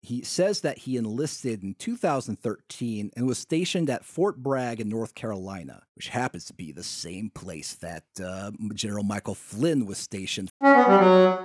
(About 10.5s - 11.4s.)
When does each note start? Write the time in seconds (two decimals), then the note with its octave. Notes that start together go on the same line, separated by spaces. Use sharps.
10.63 C#4
10.75 B3
10.88 G3
10.99 F#3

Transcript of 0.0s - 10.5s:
He says that he enlisted in 2013 and was stationed at Fort Bragg in North Carolina, which happens to be the same place that uh, General Michael Flynn was stationed